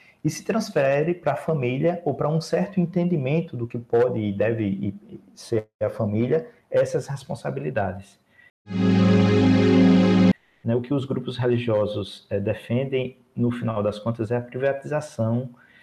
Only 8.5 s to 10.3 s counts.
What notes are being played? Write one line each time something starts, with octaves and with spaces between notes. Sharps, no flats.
G#2 F#3 C4 G#4
G#4
G#4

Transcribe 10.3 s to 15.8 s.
Né, o que os grupos religiosos é, defendem, no final das contas, é a privatização